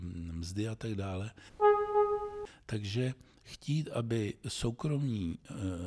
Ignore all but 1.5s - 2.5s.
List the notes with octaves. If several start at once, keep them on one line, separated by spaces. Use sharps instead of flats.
G#4
G#4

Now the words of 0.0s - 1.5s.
mzdy a tak dále.